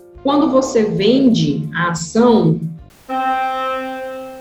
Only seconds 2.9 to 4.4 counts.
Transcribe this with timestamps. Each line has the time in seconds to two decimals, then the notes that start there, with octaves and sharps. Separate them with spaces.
3.09 C4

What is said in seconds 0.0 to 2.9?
Quando você vende a ação,